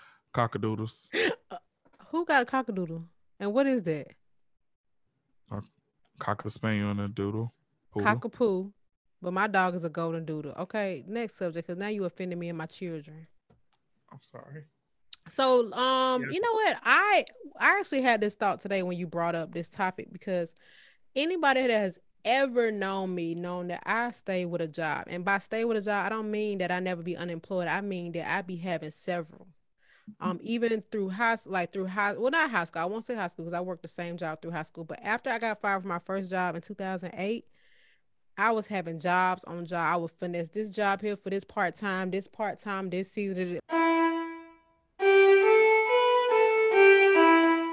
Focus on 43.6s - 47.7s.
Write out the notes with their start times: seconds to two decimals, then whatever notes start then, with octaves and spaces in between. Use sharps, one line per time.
43.71 E4
45.01 G4
45.44 A4
45.88 B4
46.30 A4
46.74 G4
47.16 E4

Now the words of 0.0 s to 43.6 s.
cockadoodles. Uh, who got a cockadoodle? And what is that? A cocker spaniel and a doodle. Cockapoo. But my dog is a golden doodle. Okay, next subject, because now you offended me and my children. I'm sorry. So, um, yeah. you know what? I I actually had this thought today when you brought up this topic because anybody that has ever known me known that I stay with a job, and by stay with a job, I don't mean that I never be unemployed. I mean that I be having several. Um, even through high, like through high, well, not high school. I won't say high school because I worked the same job through high school. But after I got fired from my first job in 2008, I was having jobs on job. I would finesse this job here for this part time, this part time, this season.